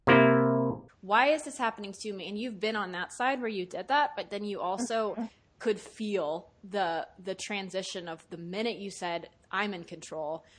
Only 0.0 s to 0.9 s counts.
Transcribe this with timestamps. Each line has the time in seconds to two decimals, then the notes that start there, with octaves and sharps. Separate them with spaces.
0.07 C3 A#3 E4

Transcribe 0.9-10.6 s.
Why is this happening to me? And you've been on that side where you did that but then you also could feel the the transition of the minute you said i'm in control